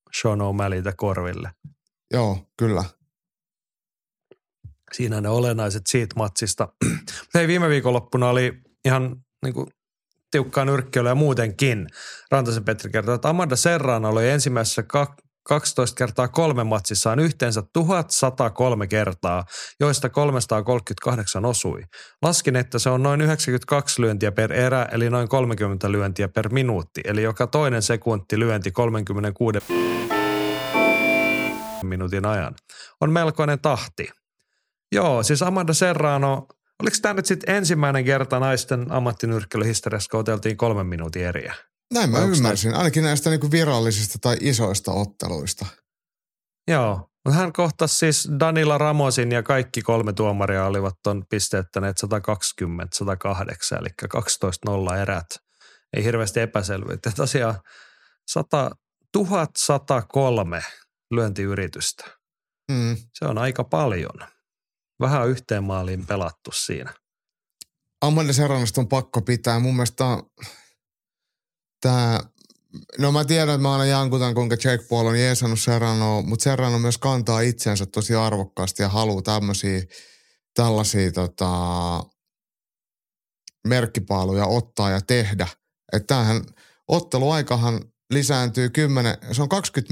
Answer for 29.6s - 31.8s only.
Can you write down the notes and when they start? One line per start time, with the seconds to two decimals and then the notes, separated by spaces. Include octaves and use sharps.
29.70 F2 A2 F4
30.10 G#2 A4 E5 G5
30.74 D#1 A3 D7
30.99 G#1